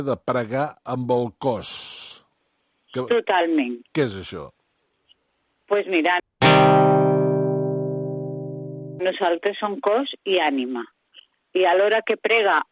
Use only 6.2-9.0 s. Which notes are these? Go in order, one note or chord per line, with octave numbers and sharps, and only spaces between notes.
C3 D#3 G3